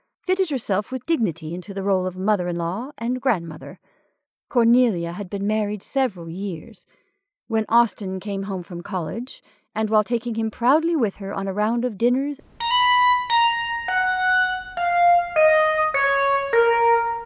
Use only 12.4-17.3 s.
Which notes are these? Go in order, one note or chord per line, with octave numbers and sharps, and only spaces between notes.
A#5
B5
A#5
F#5
F5
D#5
C#5
A#4